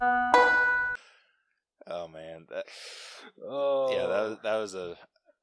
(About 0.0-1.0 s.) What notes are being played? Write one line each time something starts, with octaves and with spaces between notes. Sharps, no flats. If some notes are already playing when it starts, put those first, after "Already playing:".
Already playing: B3
B4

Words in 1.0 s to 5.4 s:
Oh man, that, Oh yeah, that was, that was a